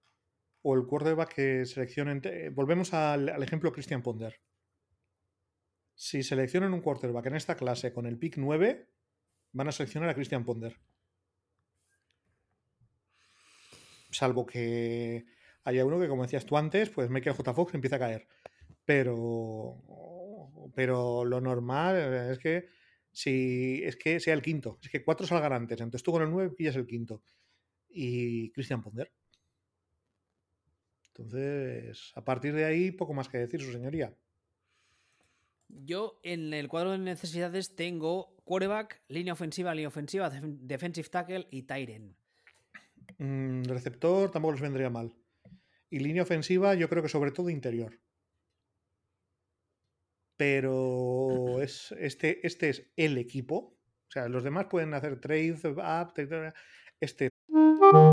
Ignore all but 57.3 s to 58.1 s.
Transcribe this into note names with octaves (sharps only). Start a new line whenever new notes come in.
D#4
G4
D#3